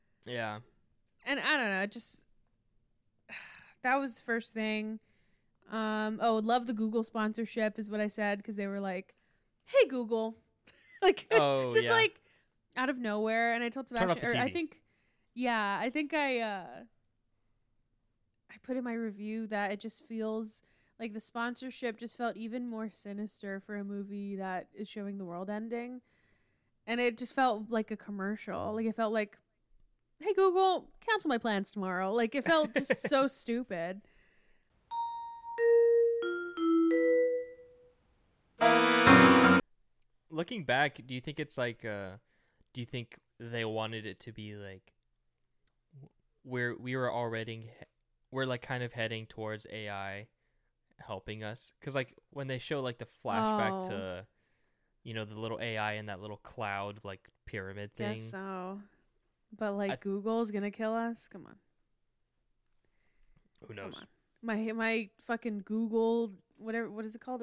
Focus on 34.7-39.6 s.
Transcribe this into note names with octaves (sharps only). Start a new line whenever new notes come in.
A#5
A#4
F4
E4
B4
E3 A#3 B3 E4 A#4 F5
F#2 A#2 F#3 C4 C#4
F#2 F6